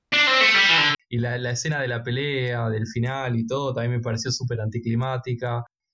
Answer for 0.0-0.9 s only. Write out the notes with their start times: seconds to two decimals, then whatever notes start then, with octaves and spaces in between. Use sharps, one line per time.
0.13 D4
0.27 C4
0.41 A3
0.55 G3
0.69 E3
0.78 D3